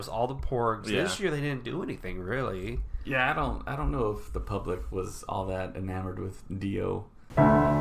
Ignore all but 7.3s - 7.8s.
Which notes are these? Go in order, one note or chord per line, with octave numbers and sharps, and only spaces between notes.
D2 D3 A3 E5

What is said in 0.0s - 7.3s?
was all the Porgs. Yeah. This year they didn't do anything really. Yeah, I don't I don't know if the public was all that enamored with D-O.